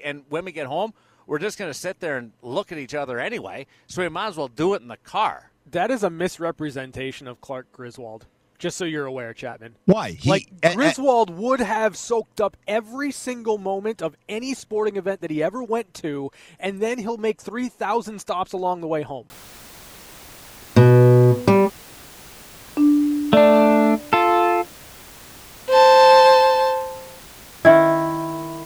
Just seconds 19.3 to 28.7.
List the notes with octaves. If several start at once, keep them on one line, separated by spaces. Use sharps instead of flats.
B2
G3
D4
A3 D4 D5
F4 A4
C5 A5
D#3 E4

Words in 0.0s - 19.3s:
And when we get home, we're just going to sit there and look at each other anyway. So we might as well do it in the car. that is a misrepresentation of Clark Griswold. Just so you're aware, Chapman. Why? He, like Griswold would have soaked up every single moment of any sporting event that he ever went to, and then he'll make three thousand stops along the way home.